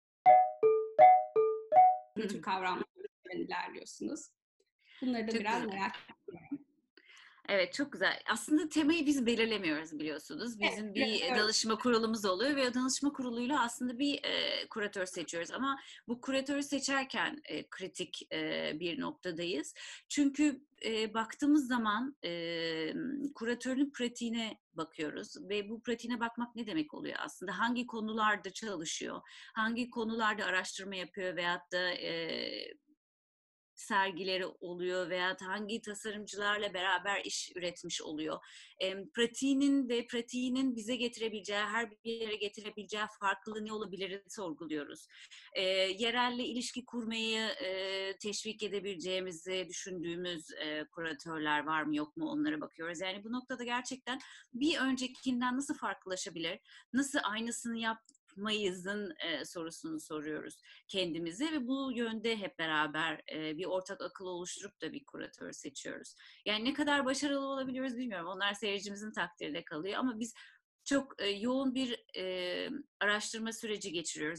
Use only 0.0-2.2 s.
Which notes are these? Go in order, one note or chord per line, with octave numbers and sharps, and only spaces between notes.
D#5 F#5
A4
D#5 F#5
A4
D#5 F#5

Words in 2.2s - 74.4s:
Ne tür kavramlar ilerliyorsunuz? Bunları da Çok biraz merak ediyorum. Evet çok güzel. Aslında temayı biz belirlemiyoruz biliyorsunuz. Bizim evet, bir evet. danışma kurulumuz oluyor ve o danışma kuruluyla aslında bir e, kuratör seçiyoruz. Ama bu kuratörü seçerken e, kritik e, bir noktadayız. Çünkü e, baktığımız zaman e, kuratörün pratiğine bakıyoruz ve bu pratiğine bakmak ne demek oluyor aslında? Hangi konularda çalışıyor? Hangi konularda araştırma yapıyor veyahut da e, sergileri oluyor veya hangi tasarımcılarla beraber iş üretmiş oluyor. E, pratiğinin ve pratiğinin bize getirebileceği, her bir yere getirebileceği farklılığı ne olabilir sorguluyoruz. E, yerelle ilişki kurmayı e, teşvik edebileceğimizi düşündüğümüz e, kuratörler var mı yok mu onlara bakıyoruz. Yani bu noktada gerçekten bir öncekinden nasıl farklılaşabilir, nasıl aynısını yap yapmayızın e, sorusunu soruyoruz kendimize ve bu yönde hep beraber e, bir ortak akıl oluşturup da bir kuratör seçiyoruz. Yani ne kadar başarılı olabiliyoruz bilmiyorum. Onlar seyircimizin takdirinde kalıyor ama biz çok e, yoğun bir e, araştırma süreci geçiriyoruz.